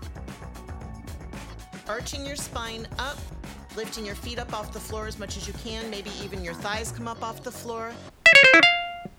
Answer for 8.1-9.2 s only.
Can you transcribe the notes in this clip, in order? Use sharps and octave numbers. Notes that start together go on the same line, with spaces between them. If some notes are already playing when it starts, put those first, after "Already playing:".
E5
C#5
C5
E4
F5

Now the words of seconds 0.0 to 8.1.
Arching your spine up, lifting your feet up off the floor as much as you can, maybe even your thighs come up off the floor.